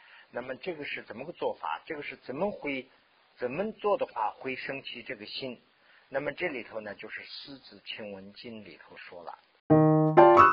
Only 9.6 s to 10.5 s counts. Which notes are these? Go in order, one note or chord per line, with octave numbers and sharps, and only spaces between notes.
D#3
F4 D5 G5 A5
B5 C#6 D#6 E6 F#6